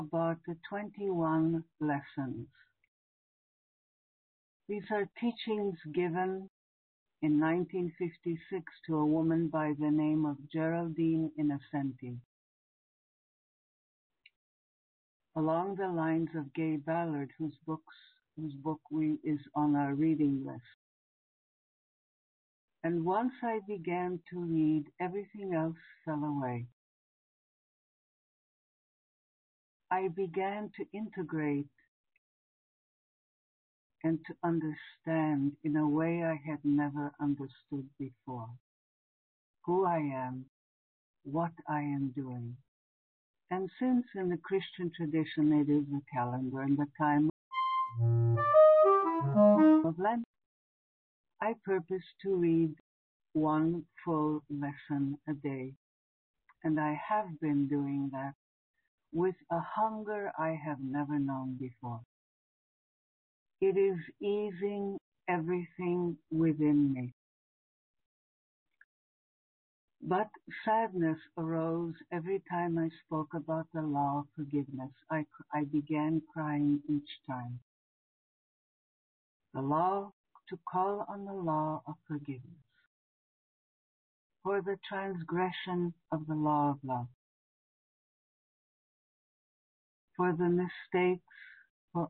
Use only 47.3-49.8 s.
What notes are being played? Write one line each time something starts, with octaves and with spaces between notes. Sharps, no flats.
C6
A#2
D5
D#5
G4
E4
C#3
G#3
D#4